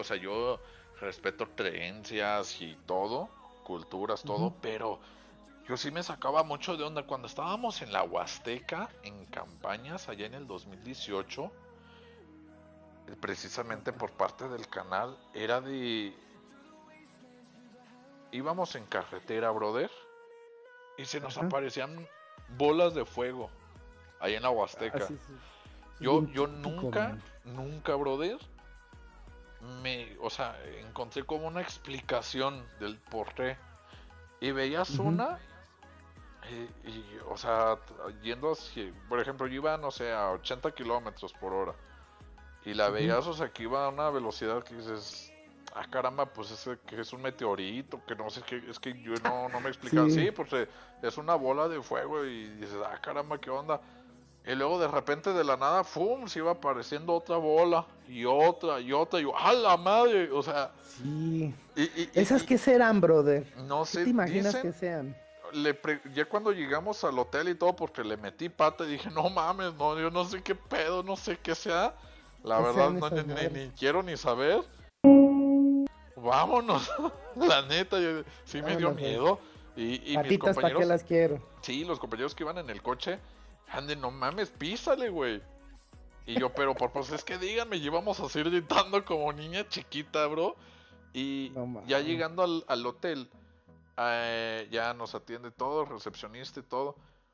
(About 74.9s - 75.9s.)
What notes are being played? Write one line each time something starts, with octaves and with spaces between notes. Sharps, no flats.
C#4